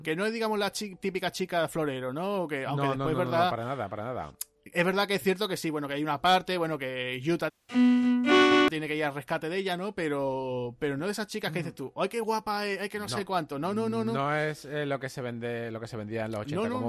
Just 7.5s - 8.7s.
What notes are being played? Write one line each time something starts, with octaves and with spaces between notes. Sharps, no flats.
B3
D4 F#4